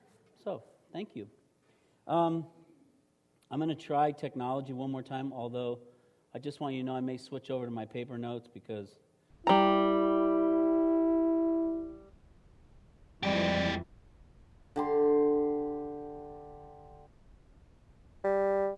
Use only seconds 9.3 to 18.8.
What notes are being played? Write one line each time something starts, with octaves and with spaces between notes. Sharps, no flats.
G3 E4 A#5
F2 E3 G3 G#3 G4
D3 G4 C6
G3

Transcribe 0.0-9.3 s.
So thank you. Um, I'm going to try technology one more time, although. I just want you to know I may switch over to my paper notes because